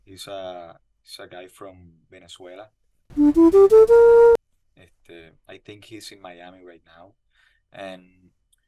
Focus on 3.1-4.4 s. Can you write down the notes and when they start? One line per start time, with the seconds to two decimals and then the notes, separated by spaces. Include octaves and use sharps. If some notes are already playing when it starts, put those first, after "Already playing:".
3.17 D4
3.36 E4
3.53 G4
3.71 A4
3.89 A#4